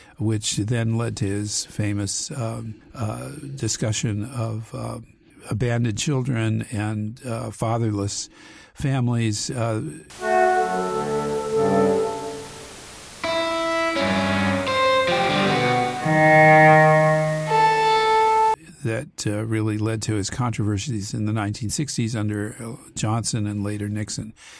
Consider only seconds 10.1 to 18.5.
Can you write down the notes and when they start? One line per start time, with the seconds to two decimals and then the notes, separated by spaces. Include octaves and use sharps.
10.20 A3 F#4
10.56 F#2 A4
10.85 D2
11.51 G2 C#3 A4
13.24 E4
13.96 G2 C#4
14.68 C5
15.08 F3 G4
15.29 D3 G3
15.46 B3 F#4
16.04 D#3
17.50 A4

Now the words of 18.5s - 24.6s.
that really led to his controversies in the 1960s under Johnson and later Nixon.